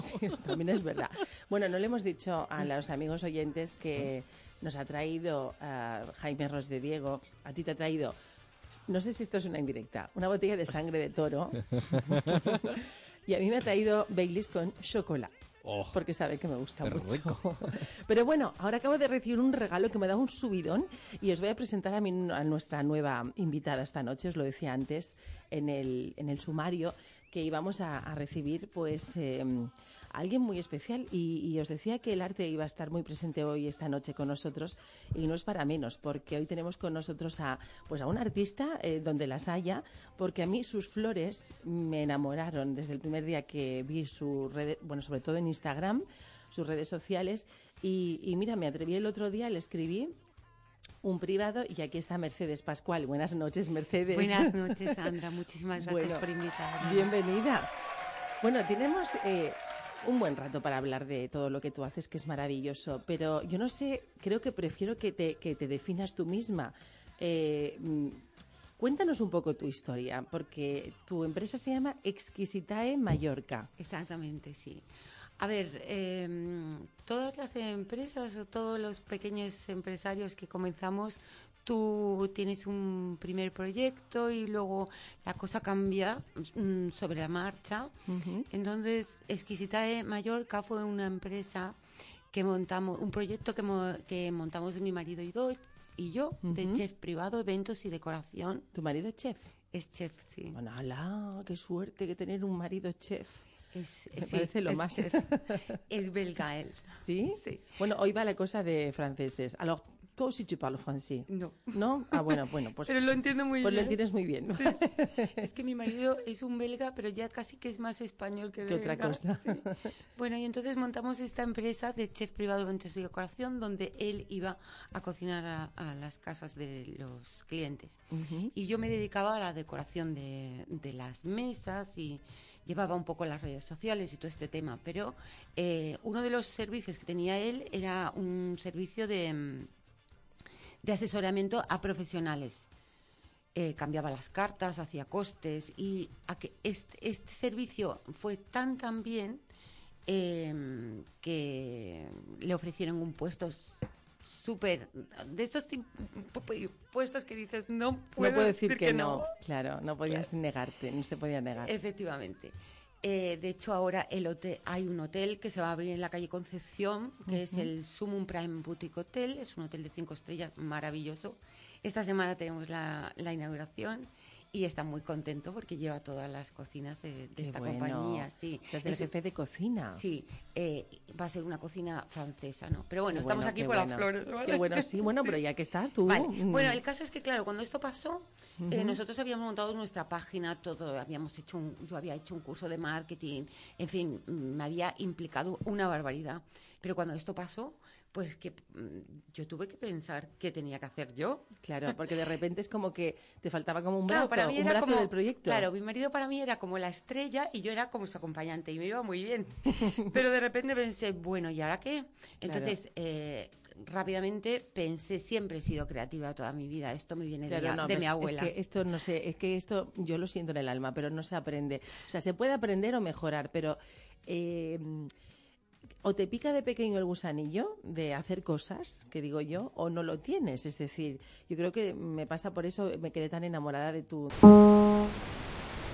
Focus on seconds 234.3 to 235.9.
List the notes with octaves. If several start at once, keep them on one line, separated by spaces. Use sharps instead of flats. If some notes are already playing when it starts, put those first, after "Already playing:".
G#3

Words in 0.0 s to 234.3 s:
Sí, también es verdad. Bueno, no le hemos dicho a los amigos oyentes que nos ha traído a Jaime Ros de Diego. A ti te ha traído, no sé si esto es una indirecta, una botella de sangre de toro. y a mí me ha traído Baileys con chocolate. Oh, porque sabe que me gusta mucho. rico. Pero bueno, ahora acabo de recibir un regalo que me da un subidón y os voy a presentar a, mi- a nuestra nueva invitada esta noche. Os lo decía antes en el, en el sumario que íbamos a, recibir pues a alguien muy especial. Y, y os decía que el arte iba a estar muy presente hoy esta noche con nosotros. Y no es para menos porque hoy tenemos con nosotros a pues a un artista eh, donde las haya porque a mí sus flores me enamoraron desde el primer día que vi su red bueno sobre todo en Instagram sus redes sociales. Y, y mira me atreví el otro día le escribí un privado y aquí está Mercedes Pascual. Buenas noches, Mercedes. Buenas noches, Sandra. Muchísimas gracias Bueno, por invitarme. Bienvenida. Bueno, tenemos eh, un buen rato para hablar de todo lo que tú haces, que es maravilloso, pero yo no sé, creo que prefiero que te, que te definas tú misma. Eh, mm, cuéntanos un poco tu historia, porque tu empresa se llama Exquisitae Mallorca. Exactamente, sí. A ver, eh, todas las empresas o todos los pequeños empresarios que comenzamos, tú tienes un primer proyecto y luego la cosa cambia mm, sobre la marcha. Entonces, Exquisitae Mallorca fue una empresa que montamos, un proyecto que, mo- que montamos mi marido y, do- y yo, de chef privado, eventos y decoración. ¿Tu marido es chef? Es chef, sí. Bueno, ala, qué suerte que tener un marido chef. Es, Me sí, parece lo es más. chef. Es belga él. ¿Sí? Sí. Bueno, hoy va la cosa de franceses. Alors, Tú sí tu parles français. No. ¿No? Ah, bueno, bueno, pues... Pero lo entiendo muy pues bien. lo entiendes muy bien. Sí. Es que mi marido es un belga, pero ya casi que es más español que Que otra cosa. sí. Bueno, y entonces montamos esta empresa de chef privado de eventos y decoración donde él iba a cocinar a, a las casas de los clientes. Y yo me dedicaba a la decoración de, de las mesas y llevaba un poco las redes sociales y todo este tema. Pero eh, uno de los servicios que tenía él era un servicio de, mm, de asesoramiento a profesionales. Eh, cambiaba las cartas, hacía costes y a que este, este servicio fue tan tan bien eh, que le ofrecieron un puesto súper de esos puestos que dices no puedo, no puedo decir que, no. Claro, no podías negarte, no se podía negar. Efectivamente. Eh, de hecho, ahora el hotel, hay un hotel que se va a abrir en la calle Concepción, que es el Sumum Prime Boutique Hotel. Es un hotel de cinco estrellas maravilloso. Esta semana tenemos la, la inauguración y está muy contento porque lleva todas las cocinas de, esta bueno. compañía. Sí. O sea, es el jefe de cocina. Sí, eh, va a ser una cocina francesa, ¿no? Pero bueno, Qué estamos bueno, aquí por bueno. las flores. ¿vale? Qué bueno, sí, bueno, pero ya que estás tú. Vale. mm, Bueno, el caso es que, claro, cuando esto pasó, eh, nosotros habíamos montado nuestra página, todo, habíamos hecho un, yo había hecho un curso de marketing, en fin, me había implicado una barbaridad. Pero cuando esto pasó, pues que mm, yo tuve que pensar qué tenía que hacer yo. Claro, porque de repente es como que te faltaba como un Claro, brazo, para mí un era brazo como, del proyecto. Claro, mi marido para mí era como la estrella y yo era como su acompañante y me iba muy bien. Pero de repente pensé, bueno, ¿y ahora qué? Entonces, eh, rápidamente pensé, siempre he sido creativa toda mi vida, esto me viene de, Claro, no, de pues mi abuela. Es que esto no sé, es que esto yo lo siento en el alma, pero no se aprende. O sea, se puede aprender o mejorar, pero eh, o te pica de pequeño el gusanillo de hacer cosas, que digo yo, o no lo tienes. Es decir, yo creo que me pasa por eso, me quedé tan enamorada de, tu,